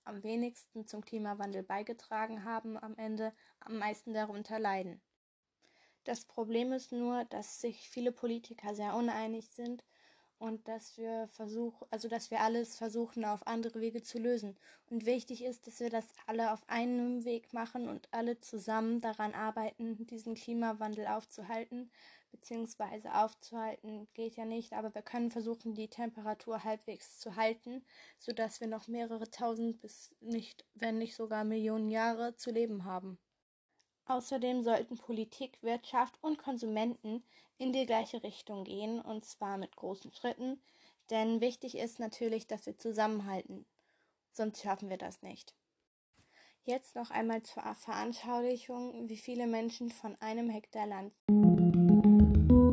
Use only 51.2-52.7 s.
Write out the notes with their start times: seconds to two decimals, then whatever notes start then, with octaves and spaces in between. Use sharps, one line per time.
51.29 G#3
51.43 F3
51.58 F3
51.74 F3
51.89 G#3
52.04 G#3
52.20 D#2
52.35 D#2
52.50 B3